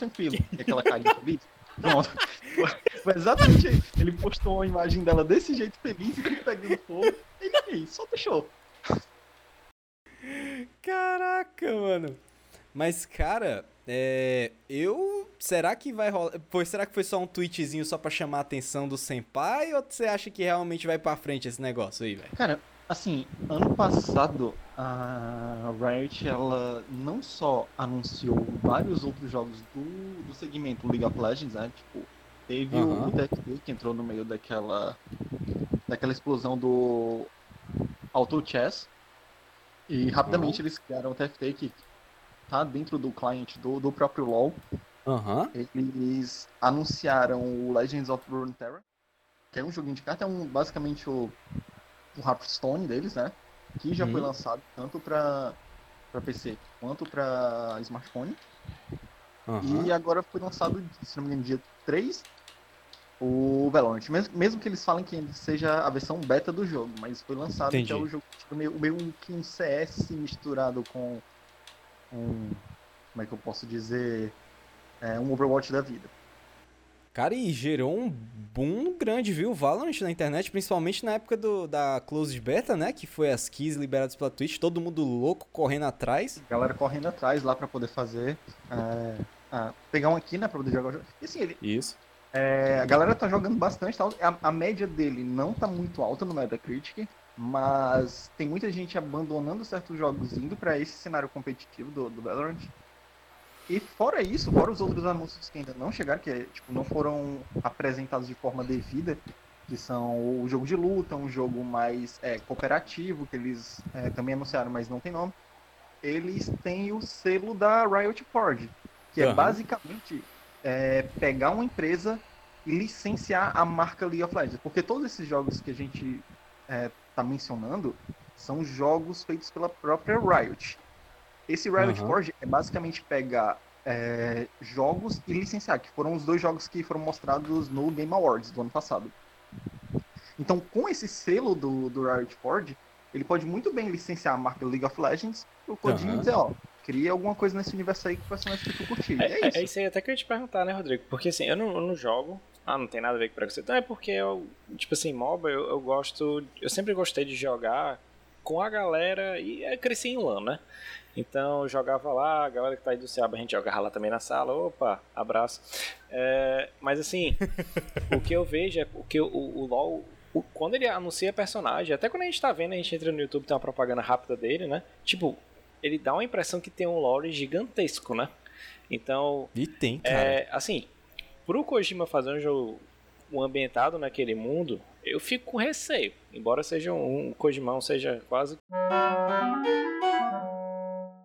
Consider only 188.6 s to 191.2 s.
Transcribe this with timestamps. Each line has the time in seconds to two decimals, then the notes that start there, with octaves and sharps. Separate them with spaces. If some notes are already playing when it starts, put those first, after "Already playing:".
188.72 F#3
188.90 G3 F#4
189.09 F#3
189.28 G3 G4
189.40 B3
189.52 C#4
189.64 D4 A#4
189.83 E4
190.01 F#4 F#5
190.12 E4
190.20 A#3
190.30 G3
190.39 F#3